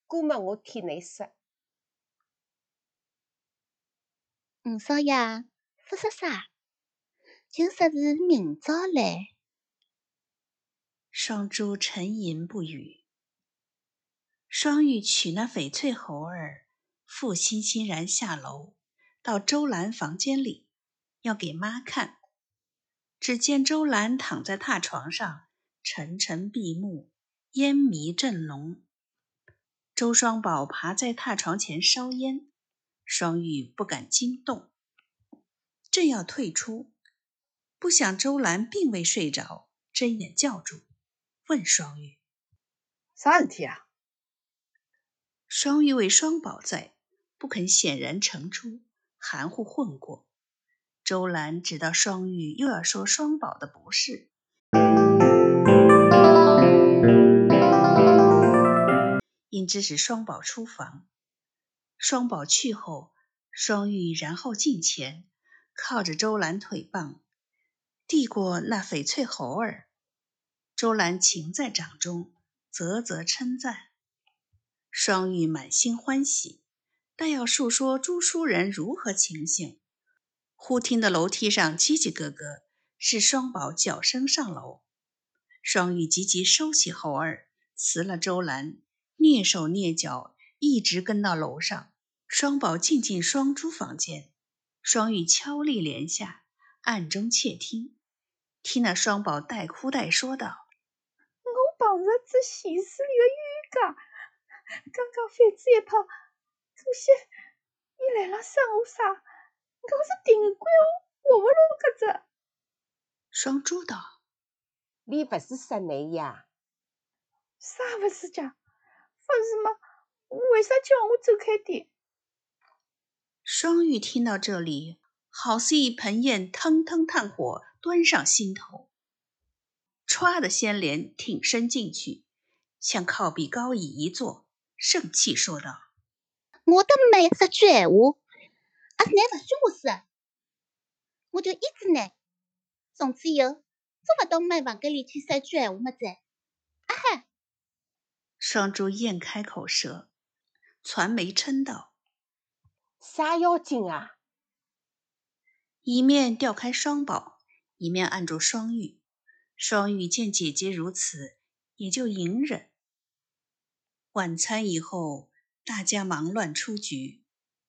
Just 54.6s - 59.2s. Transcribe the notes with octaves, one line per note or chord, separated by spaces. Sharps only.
A2 E3 G3 G4
G4
C3 F3 A4
A2 E3 G3 C5
D5
A#2 G3 F4
E4
E4
D4
C3 F3 E4
A#2 G3
C3 E3 G3 E4
F4
G4
F4
A2 E3 G3 E4
F4
G4
A#4
A#2 F3 C5
D5
E5
E5
C3 G3 F5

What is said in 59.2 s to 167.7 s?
因指使双宝出房。双宝去后，双玉然后近前，靠着周兰腿膀，递过那翡翠猴儿。周兰情在掌中，啧啧称赞。双玉满心欢喜，但要述说朱书人如何情形，忽听得楼梯上叽叽咯咯，是双宝脚声上楼。双玉急急收起猴儿，辞了周兰，蹑手蹑脚，一直跟到楼上。双宝进进双珠房间，双玉悄立帘下，暗中窃听。听那双宝带哭带说道：“我碰着只戏子里的冤家，刚刚反子一跑，可惜伊来了生我啥？我是定规活不落搿只。”双珠道。你不是说你呀？啥不是讲？不是吗？为啥叫我走开点？双玉听到这里，好似一盆焰腾腾炭火端上心头，歘的掀帘挺身进去，向靠壁高椅一坐，盛气说道：“我的没说句闲话，阿是乃勿许我说，我就一直呢。从此以后，做勿到妹房间里去说句闲话么子。啊哈！”双珠咽开口舌，传媒嗔道。啥妖精啊？一面调开双宝，一面按住双玉。双玉见姐姐如此，也就隐忍。晚餐以后，大家忙乱出局。